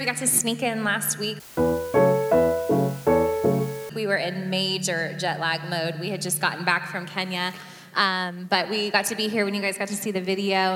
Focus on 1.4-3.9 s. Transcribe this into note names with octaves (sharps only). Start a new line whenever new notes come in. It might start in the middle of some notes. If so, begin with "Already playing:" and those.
E2 B4
C#3 F#3 A3 A4 C#5
E2 B4 E5
C#3 F#3 A3
E2 A4 C#5
C#3 F#3 A3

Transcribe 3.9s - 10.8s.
We were in major jet lag mode. We had just gotten back from Kenya. Um, but we got to be here when you guys got to see the video